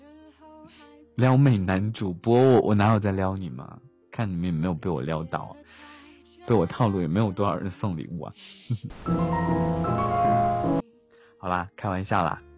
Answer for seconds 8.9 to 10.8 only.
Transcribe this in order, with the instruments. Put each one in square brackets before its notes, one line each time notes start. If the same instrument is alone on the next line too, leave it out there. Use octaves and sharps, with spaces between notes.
[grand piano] F2 E3 A#3 E6
C6
A#5
F2 E3 A#3 A#5
A#2 G#3 E6
C#6
F5
A#2 G#3
C#3 E3